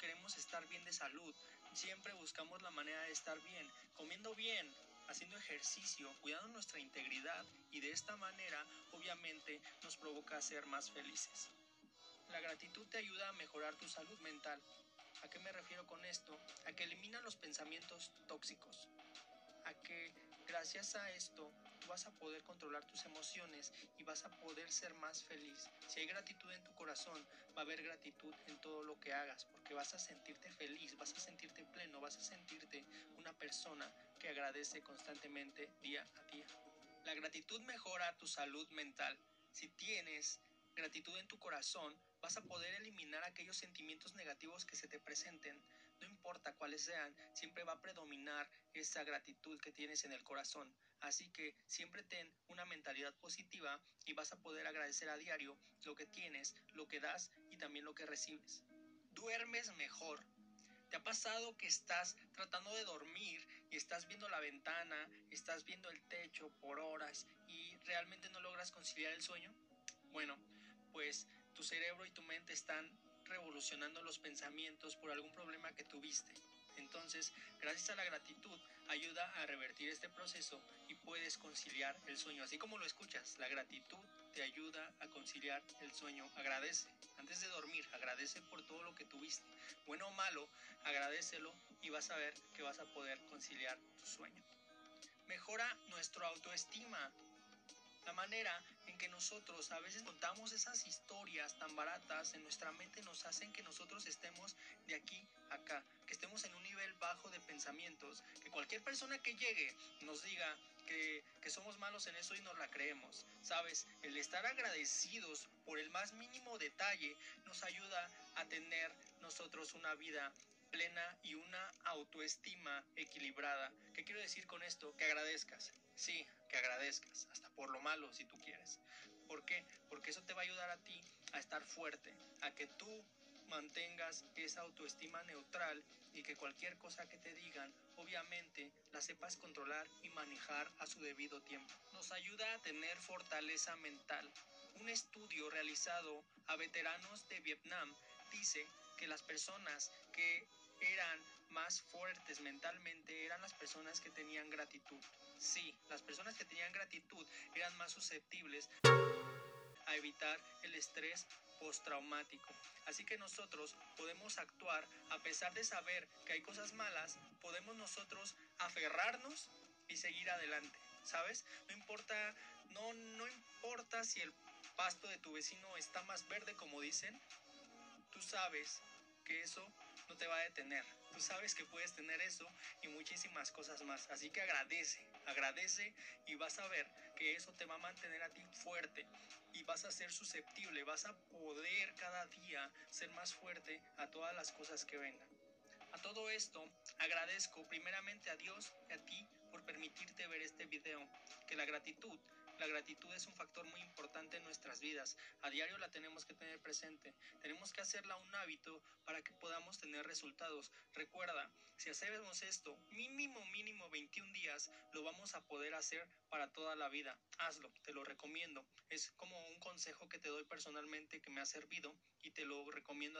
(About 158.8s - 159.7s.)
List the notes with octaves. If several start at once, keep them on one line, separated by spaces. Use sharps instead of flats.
C3 A4 A#4 C#5 C#6